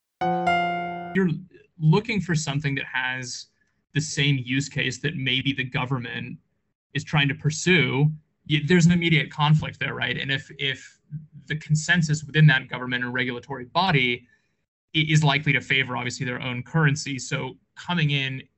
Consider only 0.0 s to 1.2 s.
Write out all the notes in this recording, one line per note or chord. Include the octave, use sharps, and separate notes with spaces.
F3 F#5
F5